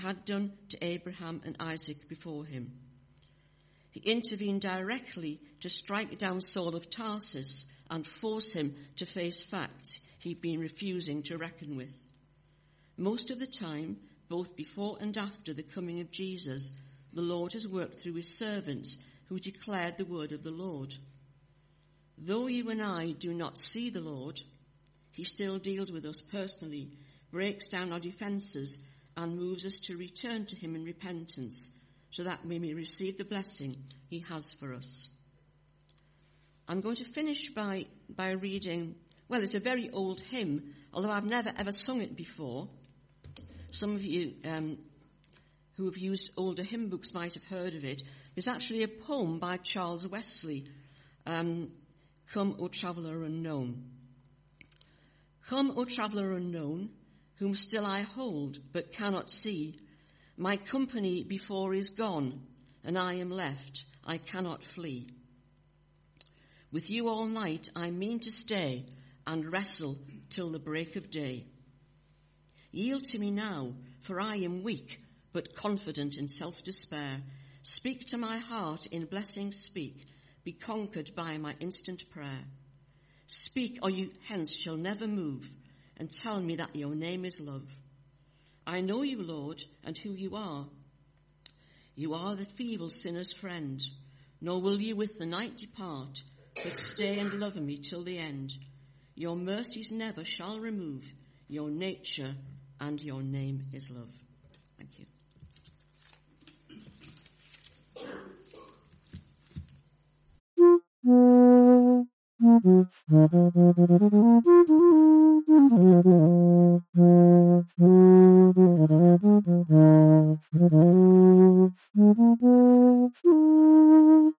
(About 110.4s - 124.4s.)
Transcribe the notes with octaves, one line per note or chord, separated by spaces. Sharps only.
F4
B3
A#3
F#3
D#3
F3
F3
F3
F3
G#3
G#3
A#3
F4
D#4
F4
D#4
D#4
C#4
A#3
F3
F#3
F3
F#3
F3
D#3
F3
F3
F3
F#3
F#3
F3
D#3
D#3
F3
G#3
F3
D#3
D#3
F3
D#3
F3
F#3
G#3
A#3
B3
F4
D#4